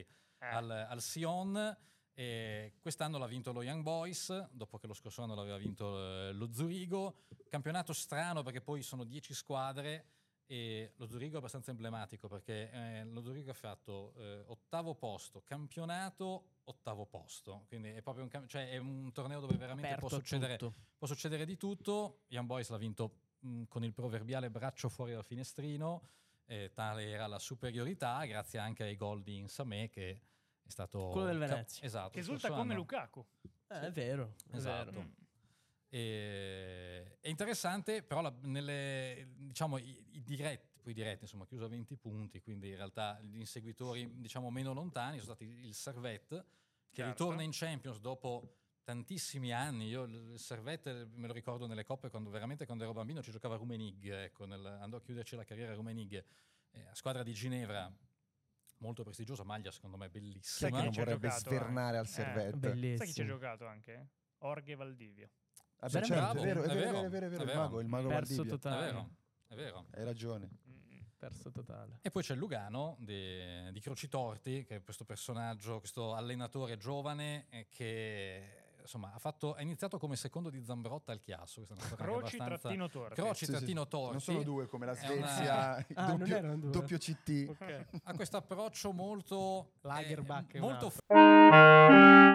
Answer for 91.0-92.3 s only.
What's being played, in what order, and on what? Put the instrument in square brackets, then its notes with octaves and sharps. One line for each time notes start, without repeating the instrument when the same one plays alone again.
[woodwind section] G#3 D#4
D#3
G3 C#4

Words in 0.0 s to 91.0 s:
eh. al, al Sion. E quest'anno l'ha vinto lo Young Boys, dopo che lo scorso anno l'aveva vinto eh, lo Zurigo. Campionato strano perché poi sono 10 squadre e lo Zurigo è abbastanza emblematico perché eh, lo Zurigo ha fatto eh, ottavo posto, campionato ottavo posto, quindi è proprio un, cam- cioè è un torneo dove veramente può succedere, può succedere di tutto. Young Boys l'ha vinto mh, con il proverbiale braccio fuori dal finestrino, eh, tale era la superiorità, grazie anche ai gol di Insamé che è stato... Quello del cap- Venezia. esatto. che esulta come anno. Lukaku. Eh, è vero, è Esatto. vero. Mm. E- è interessante, però la- nelle, diciamo, i, i diretti, poi i diretti, insomma, chiuso a 20 punti, quindi in realtà gli inseguitori diciamo, meno lontani sono stati il Servette, che Certo. ritorna in Champions dopo tantissimi anni. Io il Servette me lo ricordo nelle coppe quando veramente quando ero bambino ci giocava Rumenig, ecco, nel- andò a chiuderci la carriera Rumenig, eh, squadra di Ginevra. Molto prestigiosa, maglia secondo me Chi è bellissima. che non vorrebbe svernare al anche? Eh, servetto? Bellissimo. Sai chi ci ha giocato anche? Orge Valdivio. Ah, beh, certo, è vero, è vero, è è vero, vero, è vero, è il vero. mago, il mago Perso Valdivia. È totale. vero, è vero. Hai ragione. Mm. Perso totale. E poi c'è il Lugano di, di Crocitorti, che è questo personaggio, questo allenatore giovane eh, che insomma ha, fatto, ha iniziato come secondo di Zambrotta al Chiasso. Croci abbastanza- trattino torti. Croci Sì, sì. trattino torti. Non sono due come la È una- Svezia, Ah, doppio, doppio CT. Ok. ha questo approccio molto, Lagerbach eh, molto altro.